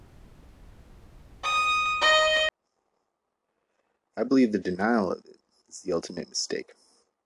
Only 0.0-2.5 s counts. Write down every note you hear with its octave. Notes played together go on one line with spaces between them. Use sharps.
D#6
D#5